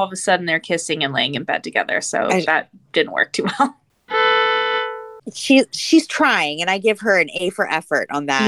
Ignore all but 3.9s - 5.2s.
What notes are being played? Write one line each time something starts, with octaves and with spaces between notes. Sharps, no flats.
A4 B4